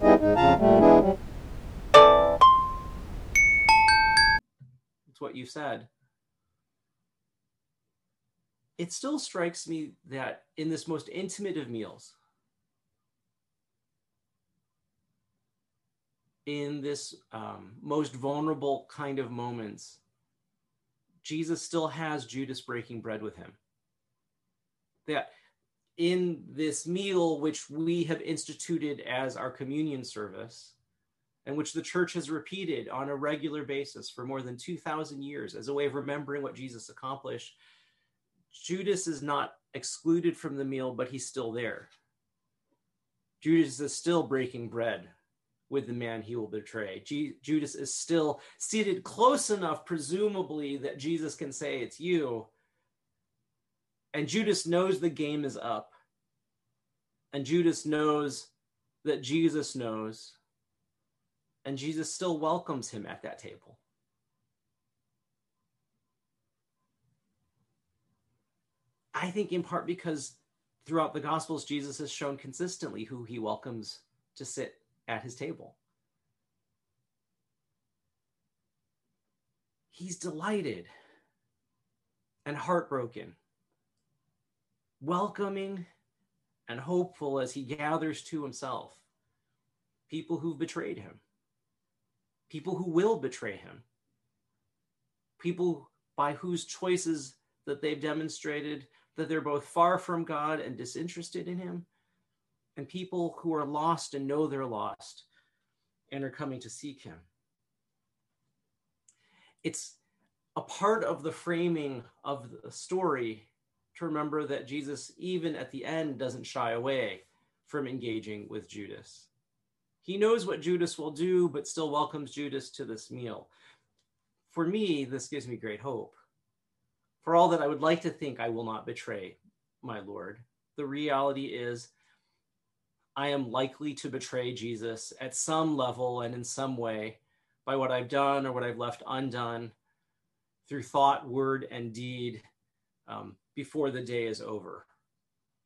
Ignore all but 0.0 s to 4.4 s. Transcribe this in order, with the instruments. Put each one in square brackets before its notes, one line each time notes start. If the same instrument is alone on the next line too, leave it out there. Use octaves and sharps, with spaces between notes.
[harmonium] G3 B3 D#4 E4 G#4 D#5
G#2 D#4
F2 C#3 F4 F5 A5 A#5
A#2 G3 A3
E3 G#3 B3 D4 E4 G#4
F#3 G3
[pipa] E3 C4 A4 D5
C6
[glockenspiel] C#7
A5
G6
G#6